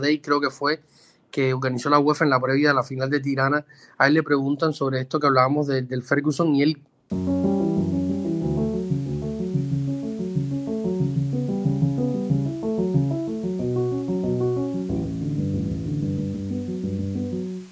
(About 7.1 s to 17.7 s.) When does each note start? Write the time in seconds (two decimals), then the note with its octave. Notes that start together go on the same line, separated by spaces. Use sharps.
7.11 F#2
7.27 C#4
7.44 G3
7.60 E3
7.76 F#2
7.92 C#4
8.09 G3
8.25 E3
8.41 D2
8.57 A3
8.73 F#3
8.90 C#3
9.06 D2
9.22 A3
9.39 F#3
9.54 C#3
9.71 C#3
9.87 C#4
10.03 A3
10.19 F#3
10.35 C#3
10.51 C#4
10.67 A3
10.84 F#3
11.00 C#3
11.16 C#3
11.33 B3
11.48 G3
11.65 C#3
11.82 C#3
11.98 B3
12.14 G3
12.30 C#3
12.46 E4
12.63 A3
12.78 F#3
12.94 C#3
13.11 E4
13.27 A3
13.43 F#3
13.59 B2
13.76 F#4
13.92 C#4
14.08 F#3
14.23 B2
14.40 F#4
14.56 C#4
14.73 F#3
14.89 A1
15.04 A1
15.21 D3
15.38 G2
15.53 A1
15.70 A1
15.85 D3
16.02 G2
16.18 G2
16.34 G2
16.50 B3
16.67 F#3
16.83 G2
16.99 G2
17.15 B3
17.32 F#3